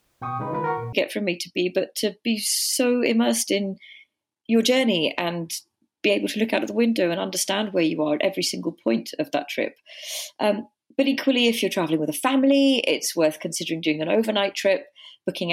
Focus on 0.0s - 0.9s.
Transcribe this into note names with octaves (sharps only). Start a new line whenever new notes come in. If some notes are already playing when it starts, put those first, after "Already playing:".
B2 G5 C#6 D#6
C#3 G#3 D#4 B4
D#3 F4 A#4 B4
A#4 F#5 C#6
A#2